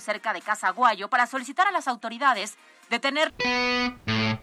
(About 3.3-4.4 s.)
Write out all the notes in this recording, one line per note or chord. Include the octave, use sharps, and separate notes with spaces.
B3 B4
A2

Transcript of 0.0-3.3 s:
cerca de Casa Guayo para solicitar a las autoridades detener